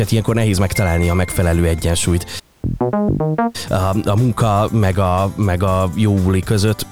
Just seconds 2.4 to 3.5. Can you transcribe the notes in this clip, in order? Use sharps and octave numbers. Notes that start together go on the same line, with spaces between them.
E1
B2
G#3
G1
D#3
A#3